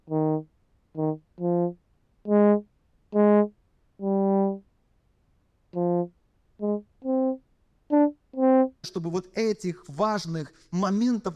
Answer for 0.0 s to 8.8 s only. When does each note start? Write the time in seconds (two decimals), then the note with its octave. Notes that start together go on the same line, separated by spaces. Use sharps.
0.10 D#3
0.97 D#3
1.40 F3
2.28 G#3
3.15 G#3
4.02 G3
5.75 F3
6.61 G#3
7.04 C4
7.92 D4
8.36 C4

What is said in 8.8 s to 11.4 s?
чтобы вот этих важных моментов